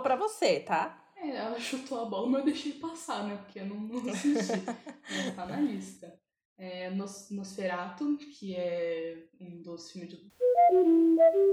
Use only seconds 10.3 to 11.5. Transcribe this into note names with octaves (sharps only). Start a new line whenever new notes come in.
B4
F5
F#4
E4
E5
G4